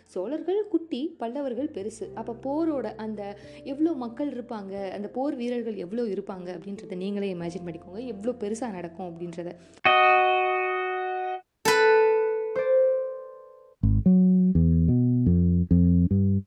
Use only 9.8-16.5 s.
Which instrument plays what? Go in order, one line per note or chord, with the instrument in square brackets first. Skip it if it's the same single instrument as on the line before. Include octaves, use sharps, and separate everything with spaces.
[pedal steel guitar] F#4 D#5
[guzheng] A4 B4
[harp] C5 D5
[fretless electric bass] G#1
F#3
E2
B2
F2
F2
G2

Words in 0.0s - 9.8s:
சோழர்கள் குட்டி பல்லவர்கள் பெருசு. அப்போ போரோட அந்த எவ்வளோ மக்கள் இருப்பாங்க அந்த போர் வீரர்கள் எவ்வளோ இருப்பாங்க அப்படின்றத நீங்களே இமேஜின் பண்ணிக்கோங்க. எவ்வளோ பெருசாக நடக்கும் அப்படின்றத.